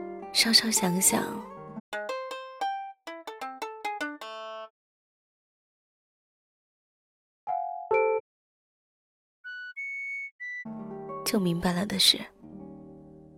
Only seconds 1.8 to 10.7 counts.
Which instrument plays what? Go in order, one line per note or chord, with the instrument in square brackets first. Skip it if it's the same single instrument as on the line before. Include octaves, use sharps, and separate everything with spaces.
[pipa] G#3
C5
C5
G5
E4
A4
C4
A4
G#4
D4
A3
[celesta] F5 F#5 G#5
[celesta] G4 C5 D7 [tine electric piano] A4
[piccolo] F#6
C#7
B6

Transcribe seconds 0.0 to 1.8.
稍稍想想，